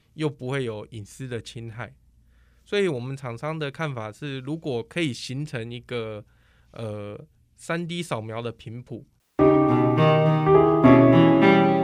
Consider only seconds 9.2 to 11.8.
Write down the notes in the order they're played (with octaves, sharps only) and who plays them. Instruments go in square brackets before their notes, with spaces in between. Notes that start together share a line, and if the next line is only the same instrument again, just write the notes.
[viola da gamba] C#3 [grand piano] D#4 G4
[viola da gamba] B2
D#3
D#3
[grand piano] G4
E4 G#4
[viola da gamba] B2 [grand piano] C#4 E4
[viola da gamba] E3
G3